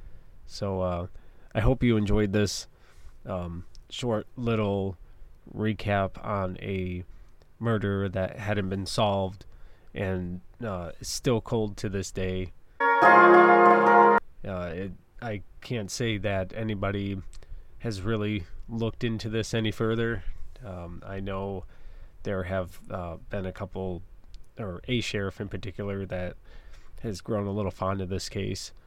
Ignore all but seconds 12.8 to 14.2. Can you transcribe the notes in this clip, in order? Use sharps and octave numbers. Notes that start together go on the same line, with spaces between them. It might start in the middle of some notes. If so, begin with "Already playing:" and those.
Already playing: C#4 A#4 C#5
F3 G#3 F4 G#4
F4
G#3 F4
A#4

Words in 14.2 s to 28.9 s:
Uh, it, I can't say that anybody has really looked into this any further. Um, I know there have uh, been a couple, or a sheriff in particular, that has grown a little fond of this case,